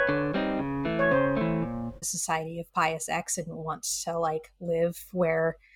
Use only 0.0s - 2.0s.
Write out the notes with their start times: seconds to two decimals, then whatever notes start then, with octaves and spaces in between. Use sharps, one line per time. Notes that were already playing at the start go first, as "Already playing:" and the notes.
Already playing: B4 C#5
0.09 D3
0.34 G3 C4 D#4
0.59 C#3
0.85 E3 A3
0.99 C#5
1.11 C#3 C5
1.37 E3 A3
1.62 A#2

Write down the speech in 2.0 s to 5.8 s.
Society of Pius X and want to like live where